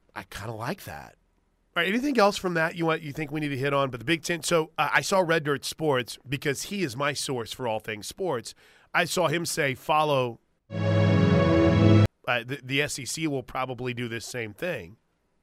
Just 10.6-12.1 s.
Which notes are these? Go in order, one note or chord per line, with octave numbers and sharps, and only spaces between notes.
G#2 E3 C#5
F#2 C#3 E3 C#5
E2 E3
G#2 E3 E5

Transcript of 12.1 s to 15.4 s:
Uh, the, the SEC will probably do this same thing.